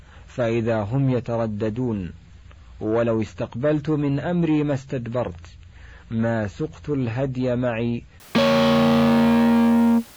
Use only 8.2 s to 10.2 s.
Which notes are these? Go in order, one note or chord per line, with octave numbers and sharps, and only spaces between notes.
A#3 C#5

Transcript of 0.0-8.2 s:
فإذا هم يترددون ولو استقبلت من أمري ما استدبرت ما سقت الهدي معي